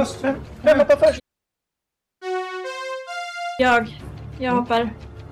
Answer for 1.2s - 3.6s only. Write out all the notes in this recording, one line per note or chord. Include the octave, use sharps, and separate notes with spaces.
F#4
C5
F5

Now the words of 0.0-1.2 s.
först. Vem, vem hoppar först?